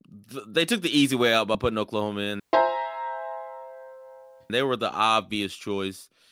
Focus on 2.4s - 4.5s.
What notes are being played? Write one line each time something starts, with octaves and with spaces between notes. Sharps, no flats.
C5 E5 G#5 A#5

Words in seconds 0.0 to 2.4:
th- they took the easy way out by putting Oklahoma in.